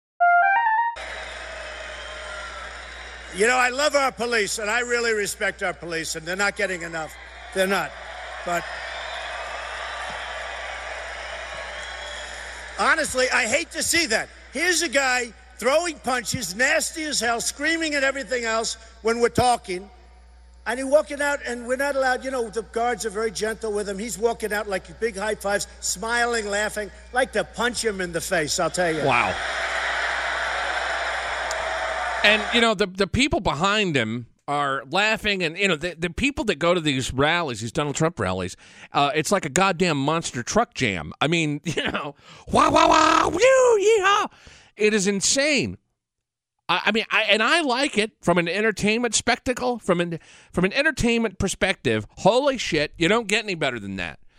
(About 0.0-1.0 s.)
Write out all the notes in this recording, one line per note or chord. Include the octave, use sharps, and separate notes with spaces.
F5
G5
A#5
A5
A#5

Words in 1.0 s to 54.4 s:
You know, I love our police, and I really respect our police, and they're not getting enough. They're not. But honestly, I hate to see that. Here's a guy throwing punches, nasty as hell, screaming at everything else when we're talking. And he's walking out, and we're not allowed, you know, the guards are very gentle with him. He's walking out like big high fives, smiling, laughing, like to punch him in the face, I'll tell you. Wow. And you know the the people behind him are laughing, and you know the, the people that go to these rallies, these Donald Trump rallies, uh, it's like a goddamn monster truck jam. I mean, you know, wow, wow, wow, woo, yeah, it is insane. I, mean, I, and I like it from an entertainment spectacle, from an from an entertainment perspective. Holy shit, you don't get any better than that.